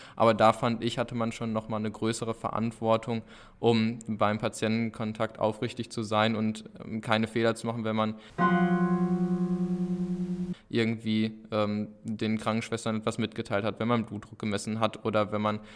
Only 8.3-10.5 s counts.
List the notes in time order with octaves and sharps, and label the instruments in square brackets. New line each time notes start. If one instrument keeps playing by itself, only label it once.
[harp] F3 F#3 C#4 F#5 C6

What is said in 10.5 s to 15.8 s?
irgendwie ähm, den Krankenschwestern etwas mitgeteilt hat, wenn man Blutdruck gemessen hat oder wenn man